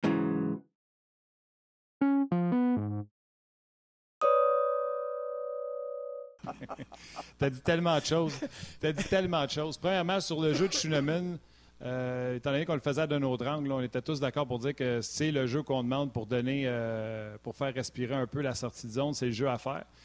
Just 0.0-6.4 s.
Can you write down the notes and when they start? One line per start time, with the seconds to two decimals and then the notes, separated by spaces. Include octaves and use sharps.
0.04 G#2 C#3 E3 F#3
2.01 C#4
2.32 F3
2.52 B3
2.76 G#2
4.21 B4 C#5 D5 D#6